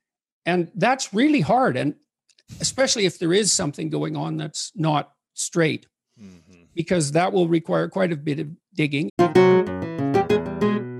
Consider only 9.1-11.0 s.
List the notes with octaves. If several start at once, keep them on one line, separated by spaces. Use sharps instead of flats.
D#3 F3 F4
C3 F#3 F#4
G#3
F#2
E3
C#3
E2 G3 G4
E2 G#3 G#4
G3
B2 G#3 G#4